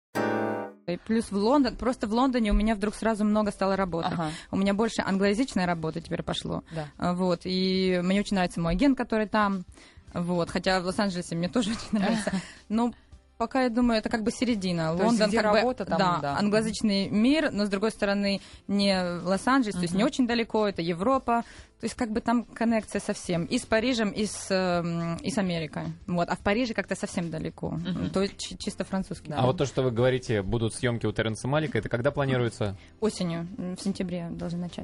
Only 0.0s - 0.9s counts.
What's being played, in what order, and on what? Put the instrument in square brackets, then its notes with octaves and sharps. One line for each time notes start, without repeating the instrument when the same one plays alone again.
[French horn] A2 [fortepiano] G#3 D4 F#4 [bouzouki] D#4 G4 E5 [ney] B4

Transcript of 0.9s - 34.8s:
И плюс в Лондон, просто в Лондоне у меня вдруг сразу много стало работы. У меня больше англоязычной работы теперь пошло. А, Вот. И мне очень нравится мой агент, который там. Вот. Хотя в Лос-Анджелесе мне тоже очень нравится. Но пока я думаю, это как бы середина. То Лондон как бы, работа, там, да, да. англоязычный мир, но с другой стороны не Лос-Анджелес, то есть не очень далеко, это Европа. То есть как бы там коннекция совсем. И с Парижем, и с, эм, и с Америкой. Вот. А в Париже как-то совсем далеко. То есть чи- чисто французский. Да. А вот то, что вы говорите, будут съемки у Теренса Малика, это когда планируется? Осенью, в сентябре должны начать.